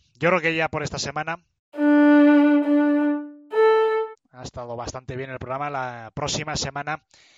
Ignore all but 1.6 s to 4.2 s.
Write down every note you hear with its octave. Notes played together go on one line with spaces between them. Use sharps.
D4
D4
A4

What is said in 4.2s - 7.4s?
ha estado bastante bien el programa. La próxima semana